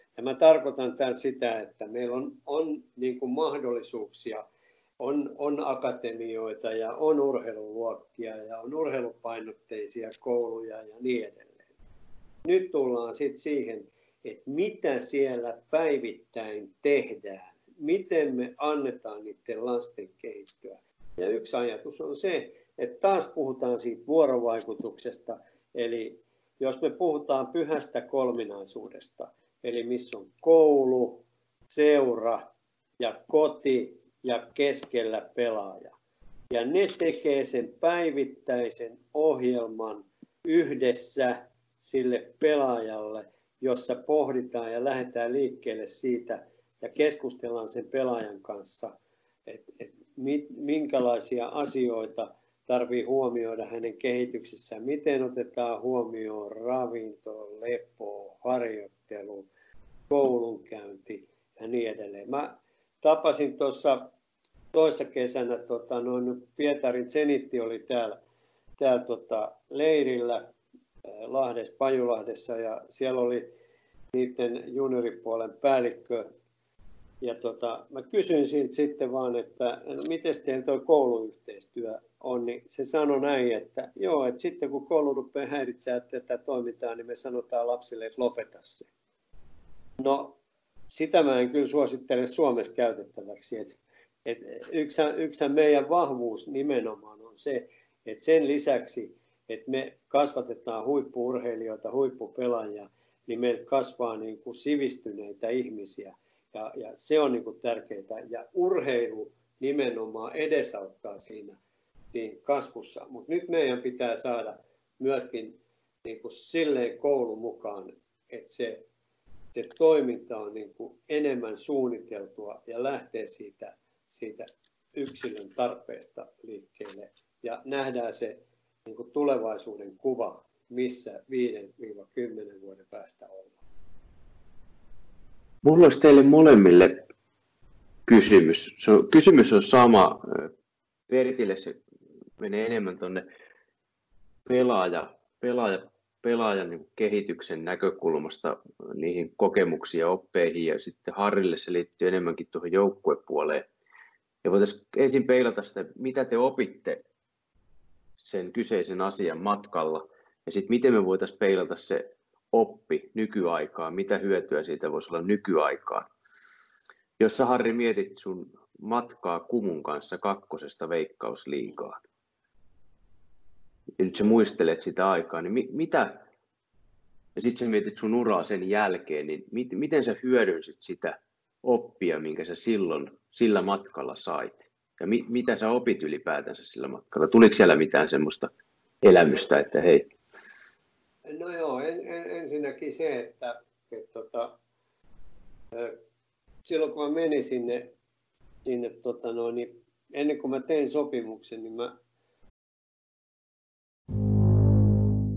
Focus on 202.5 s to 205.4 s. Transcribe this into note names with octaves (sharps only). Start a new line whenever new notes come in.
G#1